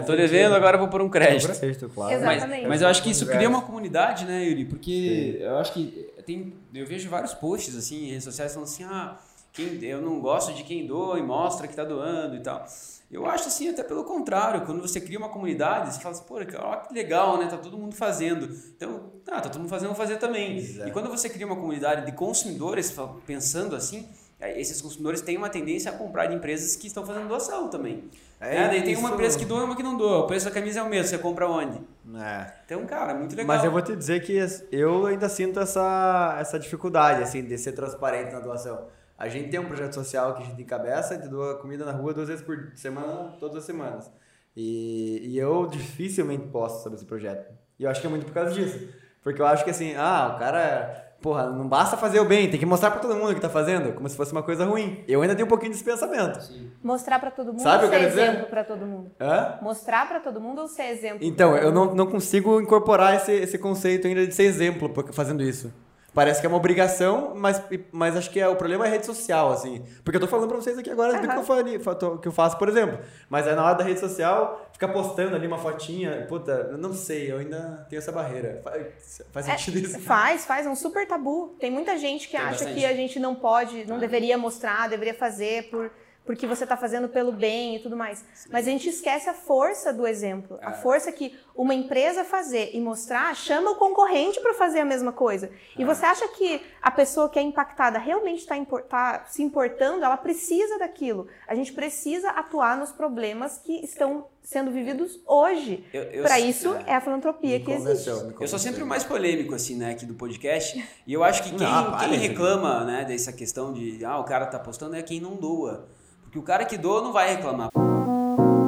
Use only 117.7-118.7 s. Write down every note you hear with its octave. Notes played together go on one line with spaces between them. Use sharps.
B2 F#3 A#3 C4 D#4
B3
B2 F#3 A#3 C4 D#4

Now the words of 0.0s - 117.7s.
Tô devendo, agora eu vou pôr um crédito. Crédito, claro. Exato. Mas, Exatamente. mas eu acho que isso cria uma comunidade, né, Yuri? Porque eu acho que tem, eu vejo vários posts assim em redes sociais falando assim, ah, quem, eu não gosto de quem doa e mostra que tá doando e tal. Eu acho assim, até pelo contrário, quando você cria uma comunidade, você fala assim, pô, olha que legal, né? Tá todo mundo fazendo. Então, ah, tá todo mundo fazendo, vou fazer também. Exato. E quando você cria uma comunidade de consumidores pensando assim, esses consumidores têm uma tendência a comprar de empresas que estão fazendo doação também. É, É, daí tem uma empresa que doa e uma que não doa. O preço da camisa é o mesmo, você compra onde? É. Então, cara, muito legal. Mas eu vou te dizer que eu ainda sinto essa, essa dificuldade, assim, de ser transparente na doação. A gente tem um projeto social que a gente encabeça, a gente doa comida na rua duas vezes por semana, todas as semanas. E, e eu dificilmente posto sobre esse projeto. E eu acho que é muito por causa disso. Porque eu acho que assim, ah, o cara... Porra, não basta fazer o bem, tem que mostrar pra todo mundo que tá fazendo, como se fosse uma coisa ruim. Eu ainda tenho um pouquinho desse pensamento. Mostrar para todo mundo Sabe o ou que eu ser quero dizer? exemplo para todo mundo? Hã? Mostrar para todo mundo ou ser exemplo? Então, eu não, não consigo incorporar esse, esse conceito ainda de ser exemplo fazendo isso. Parece que é uma obrigação, mas, mas acho que é, o problema é a rede social, assim. Porque eu tô falando pra vocês aqui agora do que eu, faria, que eu faço, por exemplo. Mas aí na hora da rede social, ficar postando ali uma fotinha, puta, eu não sei, eu ainda tenho essa barreira. Faz, faz É, sentido isso? faz, faz, é um super tabu. Tem muita gente que Tem acha bastante. que a gente não pode, não deveria mostrar, deveria fazer por porque você está fazendo pelo bem e tudo mais. Mas a gente esquece a força do exemplo, a É. força que uma empresa fazer e mostrar chama o concorrente para fazer a mesma coisa. É. E você acha que a pessoa que é impactada realmente está tá se importando? Ela precisa daquilo. A gente precisa atuar nos problemas que estão sendo vividos hoje. Para isso é. é a filantropia Me que existe. Eu sou sempre o mais polêmico, assim, né, aqui do podcast. E eu acho que quem, Não, quem reclama, né, dessa questão de, ah, o cara tá postando é quem não doa. Porque o cara que doa não vai reclamar.